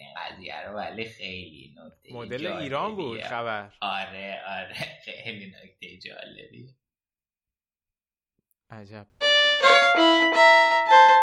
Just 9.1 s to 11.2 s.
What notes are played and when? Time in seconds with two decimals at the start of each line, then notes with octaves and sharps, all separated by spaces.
9.22 D5
9.62 C#5 F5
9.96 E4 B5
10.34 E5 A#5
10.87 C5 A5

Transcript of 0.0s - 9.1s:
این قضیه رو ولی خیلی نکته مدل ایران بود خبر. آره آره خیلی نکته جالبی عجب